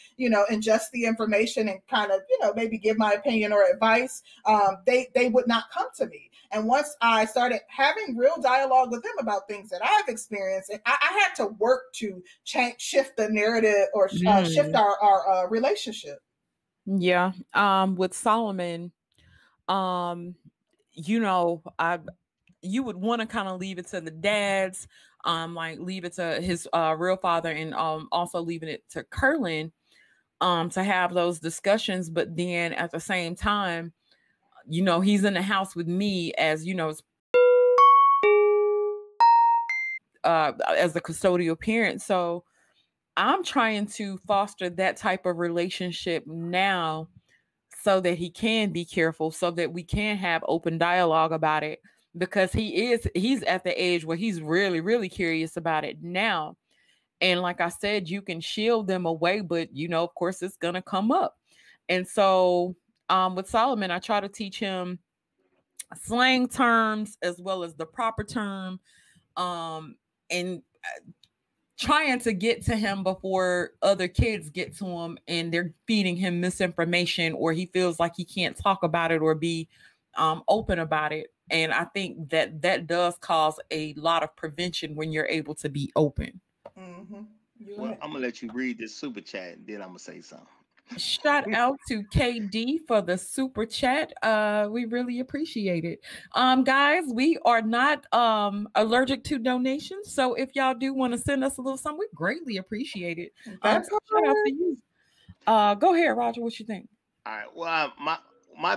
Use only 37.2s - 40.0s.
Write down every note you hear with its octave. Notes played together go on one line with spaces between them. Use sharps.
B4
C#6
G#4
A#5
C7